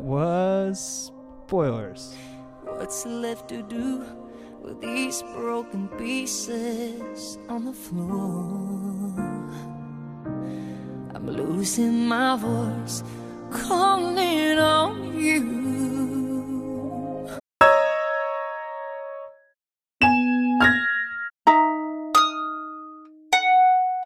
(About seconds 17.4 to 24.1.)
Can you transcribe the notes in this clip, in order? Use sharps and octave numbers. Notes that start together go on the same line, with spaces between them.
C#5 D#5 A#5 E6 G#6
B3 G#5 E7
F6 G#6 A#6
D#4 E5 A#5
D#6 F6
F#5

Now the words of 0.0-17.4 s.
was spoilers. What's left to do with these broken pieces on the floor? I'm losing my voice, calling on you.